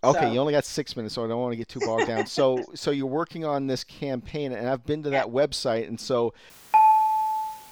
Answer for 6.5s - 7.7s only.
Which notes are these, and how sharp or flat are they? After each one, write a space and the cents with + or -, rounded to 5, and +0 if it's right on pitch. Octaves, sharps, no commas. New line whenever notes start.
A5 -20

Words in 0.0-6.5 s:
Okay, so. you only got six minutes, so I don't want to get too bogged down. So, so you're working on this campaign, and I've been to that website, and so